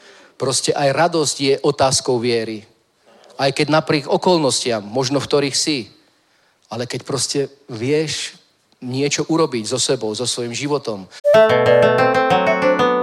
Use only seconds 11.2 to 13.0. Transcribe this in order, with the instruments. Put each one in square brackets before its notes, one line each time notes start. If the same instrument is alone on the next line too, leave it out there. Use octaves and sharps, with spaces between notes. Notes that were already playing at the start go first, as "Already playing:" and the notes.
[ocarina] D5
[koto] A3 [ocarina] E5
[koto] B2
[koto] B2 [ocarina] D5
[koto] A3
C4
C4
[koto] F#3 [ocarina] F#5
[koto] F#4 [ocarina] E5
[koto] D4 [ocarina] C5
[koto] B3